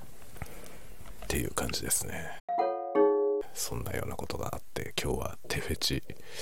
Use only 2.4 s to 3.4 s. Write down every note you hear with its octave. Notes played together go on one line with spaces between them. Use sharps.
F5
F4 A4 C#5 F#5
D#4 G#4 C#5